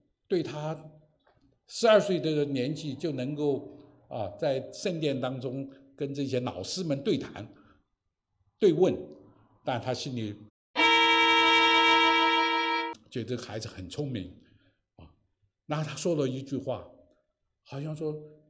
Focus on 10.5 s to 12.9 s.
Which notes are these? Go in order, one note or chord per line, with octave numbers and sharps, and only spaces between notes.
E4 A#4